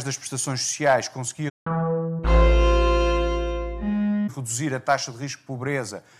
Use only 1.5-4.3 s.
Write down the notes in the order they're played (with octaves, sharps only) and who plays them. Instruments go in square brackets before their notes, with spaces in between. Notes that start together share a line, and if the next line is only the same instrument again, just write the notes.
[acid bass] E3
[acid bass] A1 [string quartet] F4 C5
[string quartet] G#3